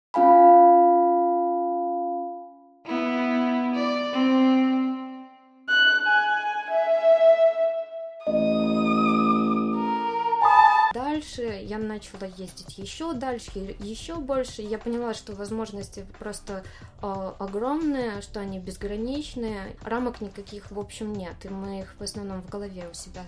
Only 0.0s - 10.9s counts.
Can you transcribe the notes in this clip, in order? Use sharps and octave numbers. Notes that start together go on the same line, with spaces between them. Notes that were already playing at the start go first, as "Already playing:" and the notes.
C#4 F4 F5 G#5 B5
B3 E4
D5
C4
F#6
G#5
E5
A1 D#5 D#6
A#4
G#5 A5 B5 D#6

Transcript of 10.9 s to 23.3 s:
дальше, я начала ездить еще дальше, еще больше. Я поняла, что возможности просто э, огромные, что они безграничные, рамок никаких в общем нет, и мы их в основном в голове у себя